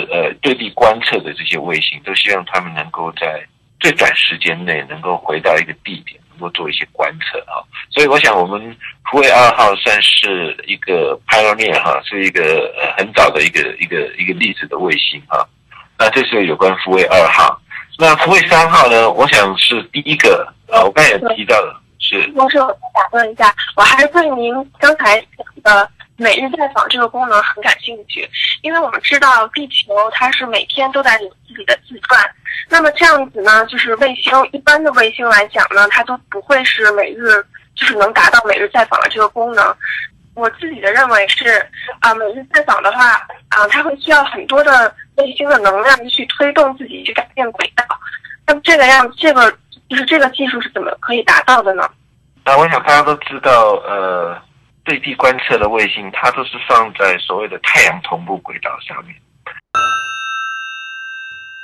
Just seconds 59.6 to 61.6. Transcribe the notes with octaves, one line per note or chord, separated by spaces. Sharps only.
E6 G6 E7 F7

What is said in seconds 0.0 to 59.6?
呃对地观测的这些卫星，都希望他们能够在。最短时间内能够回到一个地点，能够做一些观测啊，所以我想我们 福卫二号算是一个 pioneer 哈，是一个呃很早的一个一个一个例子的卫星哈。那这是有关福卫二号，那福卫三号呢？我想是第一个啊，我刚才也提到了是。我是打断一下，我还是对您刚才讲的。每日在访这个功能很感兴趣，因为我们知道地球它是每天都在有自己的自转，那么这样子呢，就是卫星一般的卫星来讲呢，它都不会是每日就是能达到每日在访的这个功能。我自己的认为是啊，每日在访的话啊，它会需要很多的卫星的能量去推动自己去改变轨道。那么这个样这个就是这个技术是怎么可以达到的呢？啊，我想大家都知道，呃。对地观测的卫星，它都是放在所谓的太阳同步轨道上面。